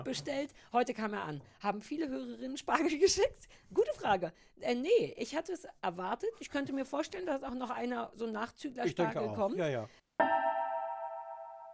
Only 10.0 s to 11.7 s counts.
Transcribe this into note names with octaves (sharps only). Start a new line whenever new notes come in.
E5 G5 A5 A#5 G6 A6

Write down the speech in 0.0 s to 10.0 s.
bestellt. Heute kam er an. Haben viele Hörerinnen Spargel geschickt? Gute Frage. Äh, nee, ich hatte es erwartet. Ich könnte mir vorstellen, dass auch noch einer, so ein Nachzügler Spargel kommt. Ja, ja.